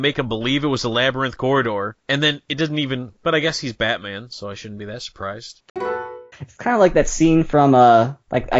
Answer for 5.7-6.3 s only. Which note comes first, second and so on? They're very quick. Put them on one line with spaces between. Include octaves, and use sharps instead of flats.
F#4 B4 A4